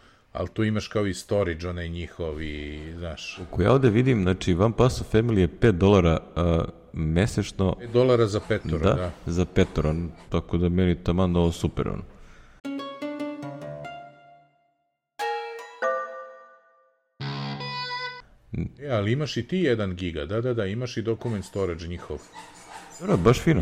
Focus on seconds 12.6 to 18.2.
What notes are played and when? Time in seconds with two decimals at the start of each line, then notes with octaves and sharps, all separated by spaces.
12.65 C#4
12.79 C#5
13.02 D4
13.20 D4
13.42 C#3
13.61 D2
13.85 F5
15.19 A#4 E5 G#5
15.59 B5
15.82 C5 E5 D6
17.21 C#2
17.60 B4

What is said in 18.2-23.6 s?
E, ali imaš i ti 1 giga, da, da, da, imaš i document storage njihov. Da, baš fino.